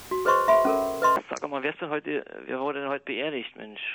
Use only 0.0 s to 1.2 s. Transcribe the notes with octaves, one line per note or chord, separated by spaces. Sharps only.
F#4
G#4 B4 C5 D#5 C6 C#6
E5 B5 C6
C#4 A4 A#4
B4 D#5 C6